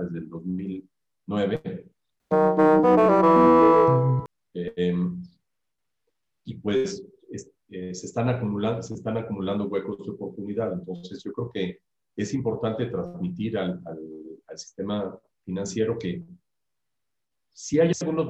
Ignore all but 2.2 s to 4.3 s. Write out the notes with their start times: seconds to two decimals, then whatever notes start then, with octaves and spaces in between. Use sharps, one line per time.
2.31 D#3 F#3
2.57 D#3 D#4
2.83 F#3 B3
2.97 A3
3.09 G3 E4
3.23 E3
3.36 B3
3.62 A4
3.88 C3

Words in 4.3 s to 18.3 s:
Em, y pues eh, se, están acumulando, se están acumulando huecos de oportunidad. Entonces yo creo que es importante transmitir al, al, sistema financiero que sí hay algunos